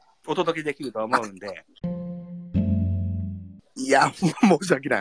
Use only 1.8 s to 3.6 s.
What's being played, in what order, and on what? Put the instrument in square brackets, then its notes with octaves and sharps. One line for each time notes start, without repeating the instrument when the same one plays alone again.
[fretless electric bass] F3
F#2 F3 G3 A3